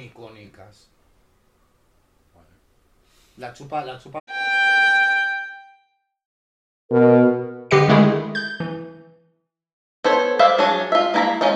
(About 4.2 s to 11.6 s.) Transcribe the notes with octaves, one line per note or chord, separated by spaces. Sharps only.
G5
B2 A#4
D3 G4 B4 D#5 C7 C#7
D3 D#3 G#3 A3 E4 G#4
G6
E3
B3 A4 C5 C#5
B4 C5 D5 E5 F5
F#3 D4 G#4 C#5
F4 E5
A#3 E4 G#5 A#5 B5
G#3 C#4 D#4 F4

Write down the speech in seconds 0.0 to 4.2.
icónicas. La chupa, la chupa